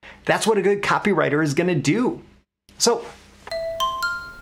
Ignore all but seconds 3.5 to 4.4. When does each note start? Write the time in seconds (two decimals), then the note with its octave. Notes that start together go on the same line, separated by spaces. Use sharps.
3.51 E5
3.80 C6
4.03 F6